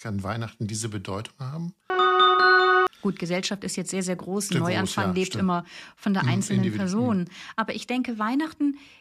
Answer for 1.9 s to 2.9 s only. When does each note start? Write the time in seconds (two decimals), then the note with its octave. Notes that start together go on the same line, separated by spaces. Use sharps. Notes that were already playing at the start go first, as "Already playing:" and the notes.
Already playing: F#4
1.99 D#6
2.20 D#6
2.39 F#4 F#6
2.59 D#6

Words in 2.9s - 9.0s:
Gut, Gesellschaft ist jetzt sehr, sehr groß. Sehr Neuanfang groß, ja, lebt stimmt. immer von der mhm, einzelnen Person. Aber ich denke, Weihnachten